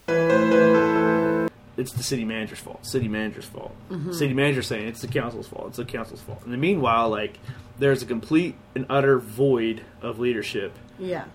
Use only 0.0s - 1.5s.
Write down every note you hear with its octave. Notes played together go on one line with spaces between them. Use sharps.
E3 B4
A2 C5
E3 B4
A2 A4
E3 A4
A2